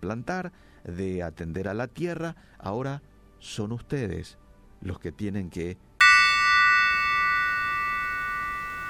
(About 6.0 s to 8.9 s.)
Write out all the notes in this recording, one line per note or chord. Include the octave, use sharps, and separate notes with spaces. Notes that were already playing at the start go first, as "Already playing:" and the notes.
D6 F#6 A#6 B6 C#7 E7